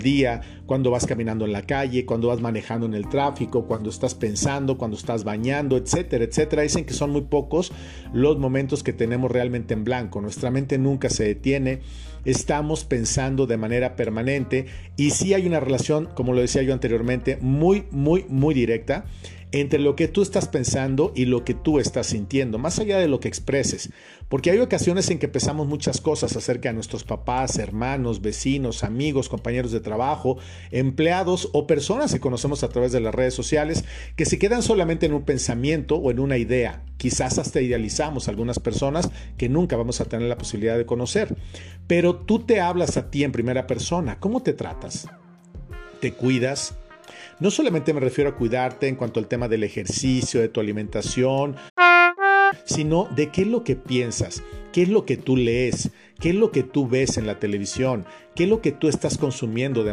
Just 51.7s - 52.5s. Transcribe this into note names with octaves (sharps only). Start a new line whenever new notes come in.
F4
G4